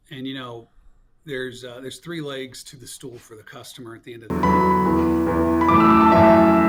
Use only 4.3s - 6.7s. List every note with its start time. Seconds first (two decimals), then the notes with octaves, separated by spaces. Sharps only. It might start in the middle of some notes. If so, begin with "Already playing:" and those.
Already playing: E2 D3 F#3 B3
4.43 E2 D3 F#3 B3 B5
4.85 E2 E3 B3
5.27 E2 E3 B3
5.61 B5
5.68 F#2 E3 A3 D6
5.80 E6
5.90 D6
6.01 A5
6.11 F#2 E3 A3 E5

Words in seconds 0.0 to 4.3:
And you know, there's uh, there's three legs to the stool for the customer at the end of